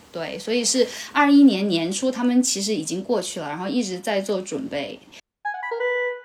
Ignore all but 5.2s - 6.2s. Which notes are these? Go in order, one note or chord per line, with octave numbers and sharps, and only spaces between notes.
G#5
F#5
B5
A#4
B4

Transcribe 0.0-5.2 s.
对，所以是二一年年初，他们其实已经过去了，然后一直在做准备，